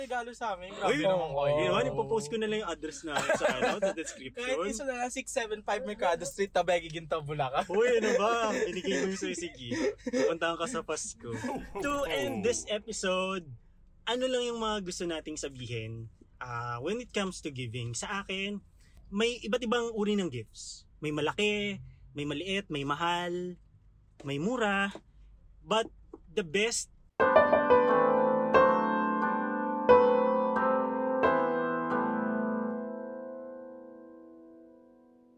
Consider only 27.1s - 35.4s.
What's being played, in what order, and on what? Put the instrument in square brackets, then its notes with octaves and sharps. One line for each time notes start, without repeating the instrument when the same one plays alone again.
[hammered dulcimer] G3 B3 D4 [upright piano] C5
[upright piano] D5
D5
B4
[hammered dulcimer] E3 A3 C4
[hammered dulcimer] F#3 A3 D4 [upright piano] C5
[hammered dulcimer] G3 B3 D4
[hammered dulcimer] F#3 A3 C4 [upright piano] B4
[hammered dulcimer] C3 G3 C4 G4
[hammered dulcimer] E3 B3 E4 [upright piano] C5
[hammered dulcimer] A2 G3 B3